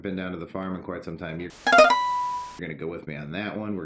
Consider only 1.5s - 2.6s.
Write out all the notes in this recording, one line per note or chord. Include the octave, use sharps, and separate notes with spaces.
G#5
F5
D#5
F5
B5